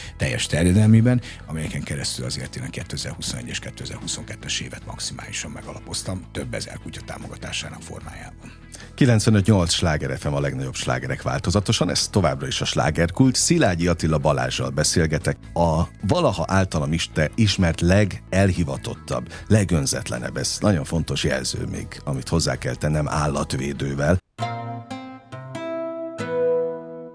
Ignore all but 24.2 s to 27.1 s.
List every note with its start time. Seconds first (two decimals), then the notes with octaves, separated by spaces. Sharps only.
24.38 A#2 C4 F5
24.91 C4
25.32 C3
25.55 E4
26.18 E3 B3 B4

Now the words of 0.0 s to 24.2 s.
teljes terjedelmében, amelyeken keresztül azért én a 2021 és 2022-es évet maximálisan megalapoztam több ezer kutya támogatásának formájában. 95-8 sláger FM a legnagyobb slágerek változatosan, ez továbbra is a slágerkult. Szilágyi Attila Balázsral beszélgetek, a valaha általam iste ismert legelhivatottabb, legönzetlenebb, ez nagyon fontos jelző még, amit hozzá kell tennem állatvédővel.